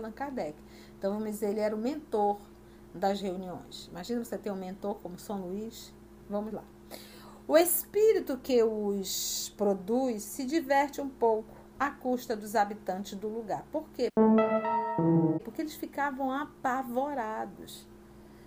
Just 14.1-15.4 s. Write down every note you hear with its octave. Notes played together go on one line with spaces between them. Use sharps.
A3
E5
A#5
E3
D#3